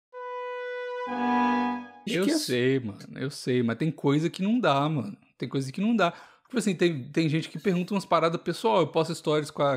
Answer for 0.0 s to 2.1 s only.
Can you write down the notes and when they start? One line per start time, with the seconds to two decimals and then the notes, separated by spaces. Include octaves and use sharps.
0.15 B4
1.07 G2 A#3 B3 G#5